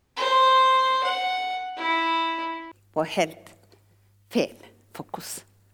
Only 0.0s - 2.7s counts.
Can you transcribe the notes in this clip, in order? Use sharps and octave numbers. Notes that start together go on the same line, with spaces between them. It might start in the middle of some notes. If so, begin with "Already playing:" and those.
C5
F#5
E4